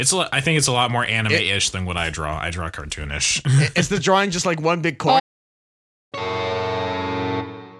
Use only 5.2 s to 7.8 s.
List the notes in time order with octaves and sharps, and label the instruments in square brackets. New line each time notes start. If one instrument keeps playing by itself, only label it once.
[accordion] F#2 [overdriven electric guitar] A4 C#5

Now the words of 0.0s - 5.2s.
It's a, lo- I think it's a lot more anime-ish than what I draw. I draw cartoonish. Is the drawing just like one big Oh, coin?